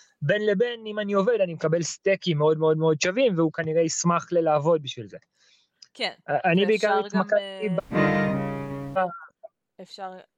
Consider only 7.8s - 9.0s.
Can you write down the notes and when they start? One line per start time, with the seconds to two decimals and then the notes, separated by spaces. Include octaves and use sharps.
7.92 D3 D#3 G3 F4 D#5
8.29 C#3